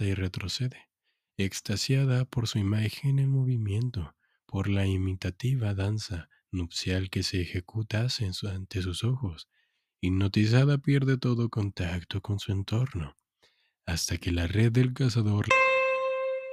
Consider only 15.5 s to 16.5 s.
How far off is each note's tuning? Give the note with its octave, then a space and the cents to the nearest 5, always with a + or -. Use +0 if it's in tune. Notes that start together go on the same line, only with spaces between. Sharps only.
C5 +10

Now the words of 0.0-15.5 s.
y retrocede, extasiada por su imagen en movimiento, por la imitativa danza nupcial que se ejecuta ante sus ojos. Hipnotizada pierde todo contacto con su entorno, hasta que la red del cazador